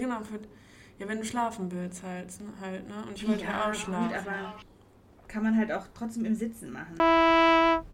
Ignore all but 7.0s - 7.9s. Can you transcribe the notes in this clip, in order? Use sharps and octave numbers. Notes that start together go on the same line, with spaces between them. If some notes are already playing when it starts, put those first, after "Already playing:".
Already playing: E4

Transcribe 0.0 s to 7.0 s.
genau, für, ja, wenn du schlafen willst halt, ne, halt, ne? Und ich wollte ja, auch gut, schlafen. aber kann man halt auch trotzdem im Sitzen machen.